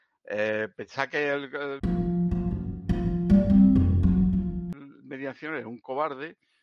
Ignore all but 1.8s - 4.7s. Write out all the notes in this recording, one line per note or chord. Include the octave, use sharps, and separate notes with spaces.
F3
F3
F#2
F3
G3
C4
F2
F#3
F3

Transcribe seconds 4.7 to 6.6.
mediación era un cobarde